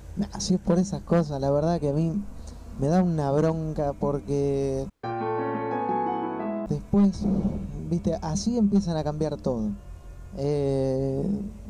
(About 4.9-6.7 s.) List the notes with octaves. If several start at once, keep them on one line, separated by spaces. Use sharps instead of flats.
A#2 G5
A3
C#4
A3
B3 G#5
F#3 G#5
E4 F#5
E4
G#3 E5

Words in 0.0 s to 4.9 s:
Si es por esas cosas, la verdad que a mí me da una bronca porque